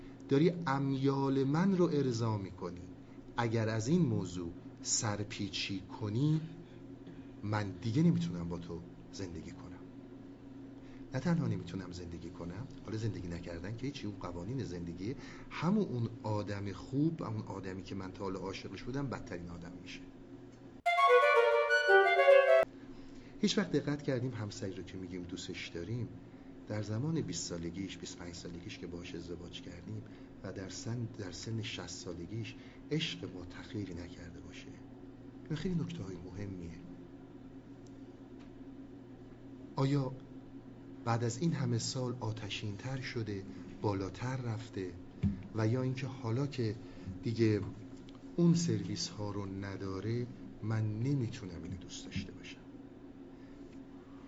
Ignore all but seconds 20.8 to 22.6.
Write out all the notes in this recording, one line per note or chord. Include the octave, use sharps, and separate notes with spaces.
F5
C#6
B4
D5
A#4
D5
F#6
G4
F5
C#5
C5
E5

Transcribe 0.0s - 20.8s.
داری امیال من رو ارضا می‌کنی. اگر از این موضوع سرپیچی کنی من دیگه نمی‌تونم با تو زندگی کنم. نه تنها نمی‌تونم زندگی کنم حالا زندگی نکردن که هیچی اون قوانین زندگی همون اون آدم خوب اون آدمی که من تا حالا عاشقش بودم بدترین آدم میشه.